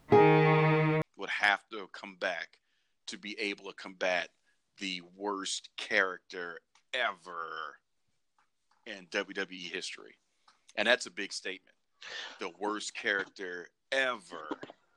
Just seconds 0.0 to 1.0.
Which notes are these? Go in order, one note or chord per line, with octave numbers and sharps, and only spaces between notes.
D#3 G#4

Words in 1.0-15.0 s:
would have to come back to be able to combat the worst character ever in WWE history. And that's a big statement. The worst character ever